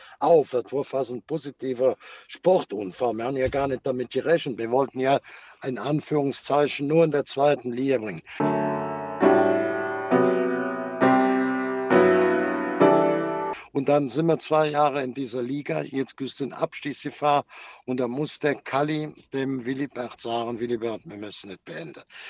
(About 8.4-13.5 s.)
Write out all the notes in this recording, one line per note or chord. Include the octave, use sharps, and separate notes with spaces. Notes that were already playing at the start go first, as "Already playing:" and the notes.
Already playing: F#2 D3 A3
A2 G3 D4 F#4
C3 F#3 B3
C3 G3 C4 G4
G2 F#3 B3 E4
E3 G3 D4 A4 D5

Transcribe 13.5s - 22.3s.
Und dann sind wir zwei Jahre in dieser Liga, jetzt gibt es Abstiegsgefahr und da muss der Kalli dem Willibert sagen, Willibert, wir müssen nicht beenden.